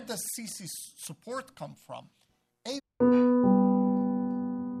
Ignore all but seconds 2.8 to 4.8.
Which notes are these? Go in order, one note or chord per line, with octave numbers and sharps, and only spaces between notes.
B3
G3